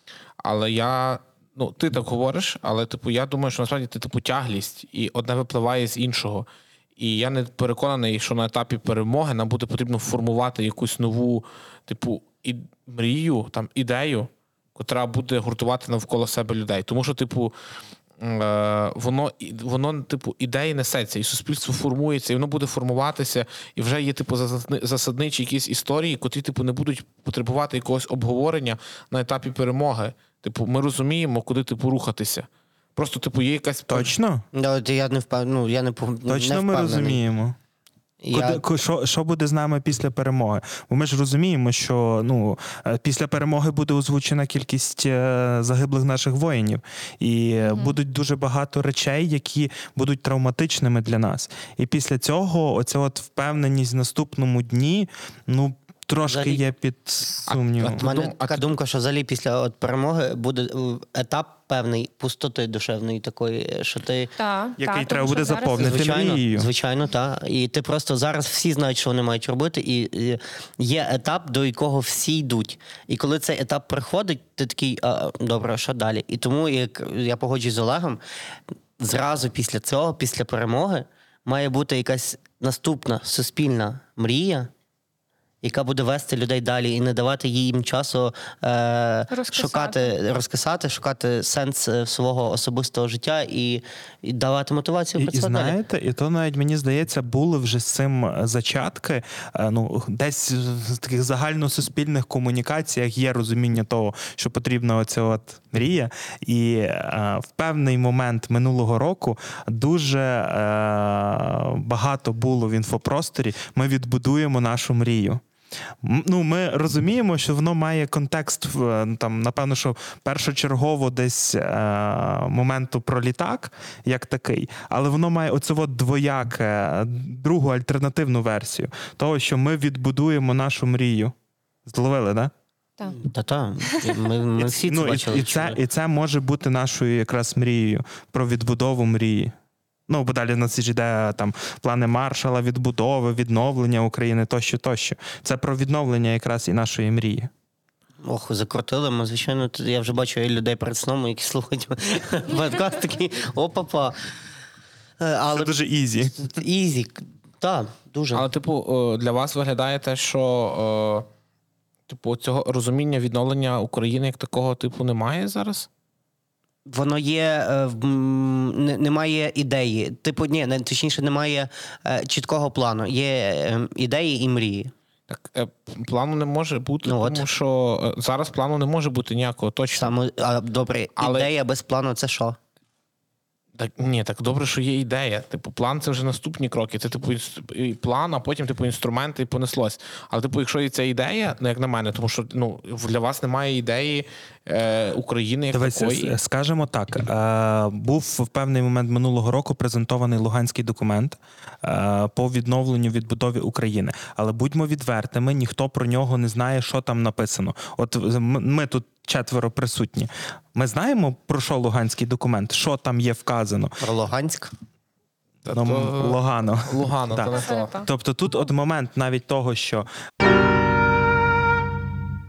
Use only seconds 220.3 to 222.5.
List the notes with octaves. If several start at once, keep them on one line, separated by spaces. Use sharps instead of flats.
F#1 C2 B2 G3 D4 A#4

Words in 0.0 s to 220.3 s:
Але я. Ну, ти так говориш, але типу, я думаю, що насправді це типу тяглість, і одне випливає з іншого. І я не переконаний, що на етапі перемоги нам буде потрібно формувати якусь нову, типу, і мрію, там ідею, котра буде гуртувати навколо себе людей. Тому що, типу, воно, воно, типу, ідеї несеться, і суспільство формується, і воно буде формуватися, і вже є, типу, засадничі якісь історії, котрі, типу, не будуть потребувати якогось обговорення на етапі перемоги. Типу, ми розуміємо, куди типу рухатися. Просто, типу, є якась. Точно? Да, Я не впев... ну, я не Точно не ми розуміємо. Я... Куди, що що буде з нами після перемоги? Бо ми ж розуміємо, що ну е, після перемоги буде озвучена кількість е, загиблих наших воїнів, і mm будуть дуже багато речей, які будуть травматичними для нас. І після цього, оця от впевненість в наступному дні, ну. Трошки взагалі... є під сумнівом. У мене така думка, що взагалі після от перемоги буде е, етап певний пустоти душевної такої, що ти та, який та, треба буде зараз... заповнити звичайно, мрією. Звичайно, так. І ти просто зараз всі знають, що вони мають робити, і є етап, до якого всі йдуть. І коли цей етап приходить, ти такий, а, добре, а що далі? І тому, як я погоджуюсь з Олегом, зразу після цього, після перемоги, має бути якась наступна суспільна мрія яка буде вести людей далі і не давати їм часу е, шукати, розкисати, шукати сенс е, свого особистого життя і і давати мотивацію І, і знаєте, і то навіть мені здається, були вже з цим зачатки. Е, ну, десь в таких загальносуспільних комунікаціях є розуміння того, що потрібна оця от мрія. І е, в певний момент минулого року дуже е, багато було в інфопросторі. Ми відбудуємо нашу мрію. Ну, Ми розуміємо, що воно має контекст е, там, напевно, що першочергово десь е, моменту про літак, як такий, але воно має оце двояке, другу альтернативну версію того, що ми відбудуємо нашу мрію. Зловили, да? так? Та-та. Ми, ми всі це ну, бачили. І, і, це, і це може бути нашою якраз мрією про відбудову мрії. Ну, бо далі в нас ж йде там плани маршала, відбудови, відновлення України тощо, тощо. Це про відновлення якраз і нашої мрії. Ох, закрутили ми, звичайно, я вже бачу людей перед сном, які слухають подкаст такий опа-па. Е, але... Це дуже easy. Easy, так, дуже. Але, типу, для вас виглядає те, що типу, цього розуміння відновлення України як такого типу немає зараз? Воно є, е, немає ідеї. Типу, ні, точніше, немає е, чіткого плану. Є ем, ідеї і мрії. Так, е, плану не може бути, ну, тому от. що зараз плану не може бути ніякого точно. Саме, а, Добре, Але... ідея без плану це що? Так ні, так добре, що є ідея. Типу, план це вже наступні кроки. Це типу план, а потім типу інструменти і понеслось. Але, типу, якщо є ця ідея, ну як на мене, тому що ну для вас немає ідеї е, України як Давайте такої. Скажемо так: е, був в певний момент минулого року презентований луганський документ е, по відновленню відбудові України. Але будьмо відвертими, ніхто про нього не знає, що там написано. От ми тут четверо присутні. Ми знаємо про що Луганський документ, що там є вказано. Про Луганськ? Ну, то... Лугано. Лугано, так. то Тобто тут от момент навіть того, що